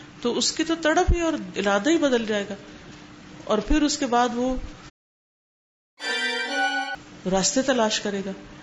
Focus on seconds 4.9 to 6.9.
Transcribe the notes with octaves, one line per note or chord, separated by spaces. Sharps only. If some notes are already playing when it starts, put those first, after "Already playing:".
B3 A#4 G6 A6 B6 D7
C#4 G5 F#6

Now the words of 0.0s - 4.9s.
تو اس کی تو تڑپ ہی اور ارادہ ہی بدل جائے گا۔ اور پھر اس کے بعد وہ